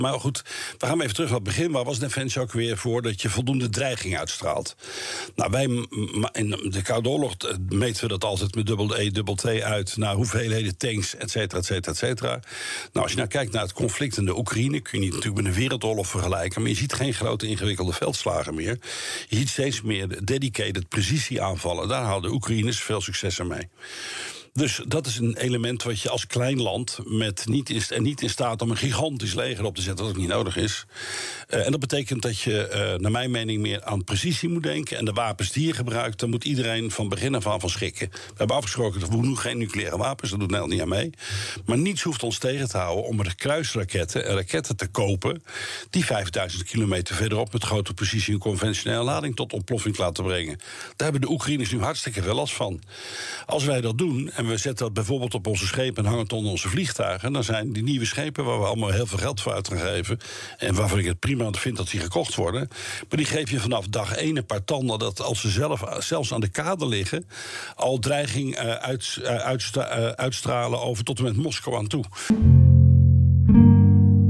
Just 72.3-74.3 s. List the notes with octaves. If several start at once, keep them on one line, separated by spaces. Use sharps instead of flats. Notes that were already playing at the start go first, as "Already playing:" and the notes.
Already playing: A3
F2 C3
A3
G2 D3 A#3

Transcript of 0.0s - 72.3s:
Maar goed, we gaan even terug naar het begin. Waar was Defensie ook weer voor dat je voldoende dreiging uitstraalt? Nou, wij in de Koude Oorlog eh, meten we dat altijd met dubbel E, dubbel T uit naar hoeveelheden tanks, et cetera, et cetera, et cetera. Nou, als je nou kijkt naar het conflict in de Oekraïne, kun je niet natuurlijk met een wereldoorlog vergelijken, maar je ziet geen grote ingewikkelde veldslagen meer. Je ziet steeds meer dedicated precisieaanvallen. Daar houden de Oekraïners veel succes mee. Dus dat is een element wat je als klein land met niet in, en niet in staat om een gigantisch leger op te zetten, wat ook niet nodig is. Eh, en dat betekent dat je, eh, naar mijn mening, meer aan precisie moet denken. En de wapens die je gebruikt, daar moet iedereen van begin af aan van schrikken. We hebben afgesproken dat we doen geen nucleaire wapens, dat doet Nederland niet aan mee. Maar niets hoeft ons tegen te houden om er kruisraketten en raketten te kopen. die 5000 kilometer verderop met grote precisie een conventionele lading tot ontploffing laten brengen. Daar hebben de Oekraïners nu hartstikke veel last van. Als wij dat doen en we zetten dat bijvoorbeeld op onze schepen en hangen het onder onze vliegtuigen, dan zijn die nieuwe schepen waar we allemaal heel veel geld voor uit gaan geven. en waarvan ik het prima vind dat die gekocht worden. maar die geef je vanaf dag één een paar tanden dat als ze zelf, zelfs aan de kade liggen. al dreiging eh, uit, eh, uitstra- eh, uitstralen over tot en met Moskou aan toe.